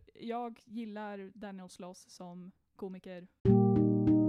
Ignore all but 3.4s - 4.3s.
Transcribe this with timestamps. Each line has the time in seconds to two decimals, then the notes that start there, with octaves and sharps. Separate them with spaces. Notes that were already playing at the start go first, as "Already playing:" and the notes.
3.45 A#2 G3 A#3 G4
3.76 D#4
4.07 D#4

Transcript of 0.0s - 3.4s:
jag gillar Daniel Sloss som komiker